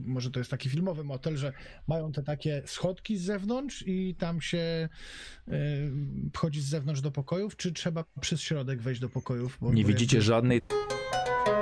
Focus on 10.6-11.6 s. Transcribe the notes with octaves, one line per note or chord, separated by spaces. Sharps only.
G#4
C5
F#5
B3
G#3